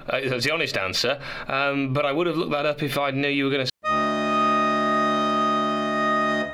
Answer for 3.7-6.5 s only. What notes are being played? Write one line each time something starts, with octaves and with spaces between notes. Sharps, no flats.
D2 D#5 D#6